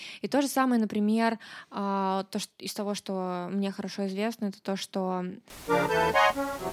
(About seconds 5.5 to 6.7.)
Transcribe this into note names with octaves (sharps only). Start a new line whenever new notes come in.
C#3 F3 D4 A#4 D6
D#2 E3 A4 B4 A5 G6
C#5 D#5 F#5 G#5 A#5 C6
C#4
E2 C3 F#3